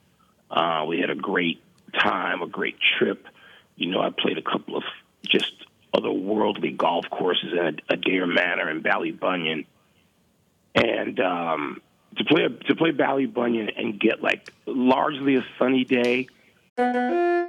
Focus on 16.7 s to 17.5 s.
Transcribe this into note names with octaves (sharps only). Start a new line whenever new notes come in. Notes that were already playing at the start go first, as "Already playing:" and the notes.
B3
B3
F4